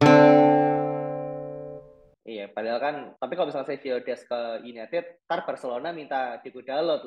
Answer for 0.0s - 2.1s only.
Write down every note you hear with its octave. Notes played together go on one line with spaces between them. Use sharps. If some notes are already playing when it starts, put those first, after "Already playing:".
D3 C4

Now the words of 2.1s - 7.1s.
Iya padahal kan tapi kalau misalnya saya Des ke United ntar Barcelona minta Diego Dalot